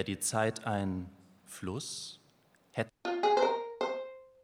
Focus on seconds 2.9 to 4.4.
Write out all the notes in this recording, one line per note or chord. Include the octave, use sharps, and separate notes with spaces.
F4
G#4
C5
A#4
C5